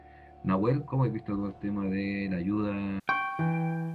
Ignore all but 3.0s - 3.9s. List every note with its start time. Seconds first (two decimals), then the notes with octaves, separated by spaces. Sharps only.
3.09 G5 C#6
3.39 E3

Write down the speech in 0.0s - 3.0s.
Nahuel, ¿cómo has visto todo el tema de la ayuda